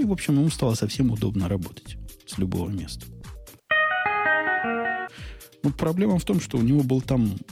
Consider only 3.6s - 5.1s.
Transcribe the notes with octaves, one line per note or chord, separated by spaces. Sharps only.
D#5
F#5
G#4
D#4
F#4
A#3
F#4